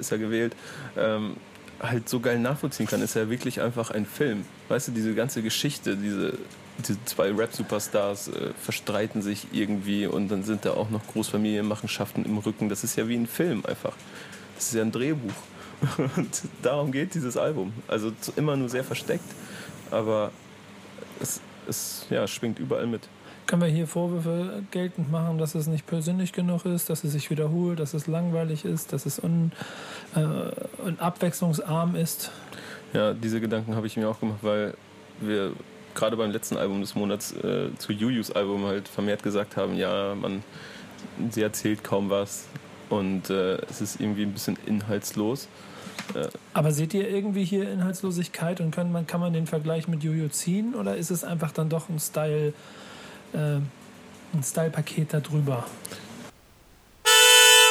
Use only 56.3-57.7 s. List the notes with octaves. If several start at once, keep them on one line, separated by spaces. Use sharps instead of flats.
A4 B4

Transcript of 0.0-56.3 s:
ist er gewählt, ähm, halt so geil nachvollziehen kann. Ist ja wirklich einfach ein Film. Weißt du, diese ganze Geschichte, diese, diese zwei Rap-Superstars äh, verstreiten sich irgendwie und dann sind da auch noch Großfamilienmachenschaften im Rücken. Das ist ja wie ein Film einfach. Das ist ja ein Drehbuch. Und darum geht dieses Album. Also immer nur sehr versteckt, aber es, es ja, schwingt überall mit. Können wir hier Vorwürfe geltend machen, dass es nicht persönlich genug ist, dass es sich wiederholt, dass es langweilig ist, dass es un, äh, un abwechslungsarm ist? Ja, diese Gedanken habe ich mir auch gemacht, weil wir gerade beim letzten Album des Monats äh, zu Jujus Album halt vermehrt gesagt haben, ja, man, sie erzählt kaum was. und äh, es ist irgendwie ein bisschen inhaltslos. Aber seht ihr irgendwie hier Inhaltslosigkeit und kann man, kann man den Vergleich mit Jojo ziehen oder ist es einfach dann doch ein Style, äh, ein Style-Paket darüber?